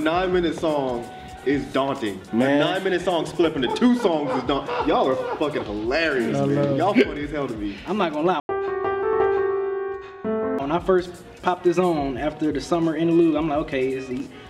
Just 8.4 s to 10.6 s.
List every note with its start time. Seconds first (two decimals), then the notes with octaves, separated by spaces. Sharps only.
8.49 G4
8.68 F#4
8.84 G4
9.03 A4
9.13 F#4
9.20 G4
9.37 F#4
10.24 A3
10.43 C4